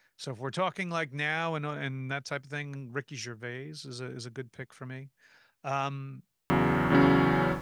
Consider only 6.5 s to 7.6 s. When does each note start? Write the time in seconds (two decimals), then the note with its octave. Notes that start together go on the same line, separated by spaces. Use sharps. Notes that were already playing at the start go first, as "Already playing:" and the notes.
Already playing: E2 C#3 F#3
6.90 E2 C#3 F#3 C#4